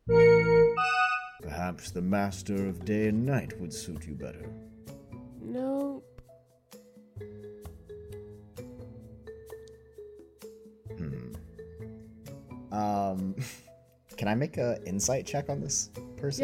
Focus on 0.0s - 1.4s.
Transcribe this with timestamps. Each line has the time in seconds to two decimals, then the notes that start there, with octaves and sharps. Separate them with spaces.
0.07 A1 A#4 C#7
0.76 F#5 D#6 F#6 E7